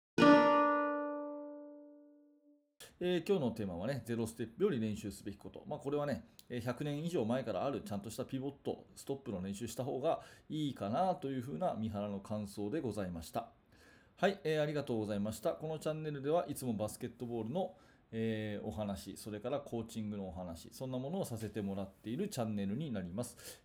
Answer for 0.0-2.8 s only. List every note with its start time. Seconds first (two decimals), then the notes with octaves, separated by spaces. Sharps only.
0.18 D4 A#4 B4